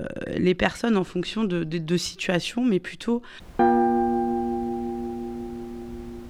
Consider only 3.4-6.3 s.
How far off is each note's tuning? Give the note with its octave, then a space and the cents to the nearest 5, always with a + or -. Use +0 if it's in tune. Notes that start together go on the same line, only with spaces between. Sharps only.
A#3 +45 F4 +15 G5 +20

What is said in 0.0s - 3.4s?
les personnes en fonction de, de, situations, mais plutôt